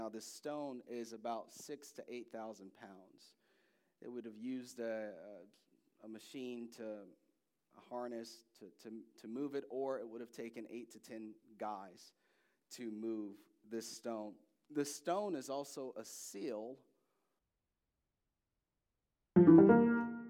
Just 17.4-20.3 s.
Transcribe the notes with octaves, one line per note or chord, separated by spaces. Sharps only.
F3
E3
G3
A#3